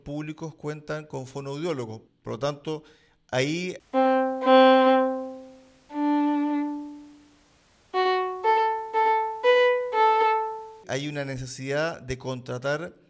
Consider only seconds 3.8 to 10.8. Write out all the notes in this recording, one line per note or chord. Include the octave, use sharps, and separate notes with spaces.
C4
C4
D4
F#4
A4
A4
B4
A4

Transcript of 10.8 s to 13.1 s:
hay una necesidad de contratar